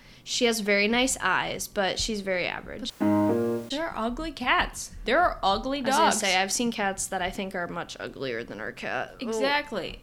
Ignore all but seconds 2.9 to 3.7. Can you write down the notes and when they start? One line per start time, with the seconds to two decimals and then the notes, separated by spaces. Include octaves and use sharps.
3.00 G#2 G#3 D#4
3.29 A#2 A#3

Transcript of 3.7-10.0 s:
there are ugly cats. There are ugly I was dogs. gonna say I've seen cats that I think are much uglier than our cat. Exactly.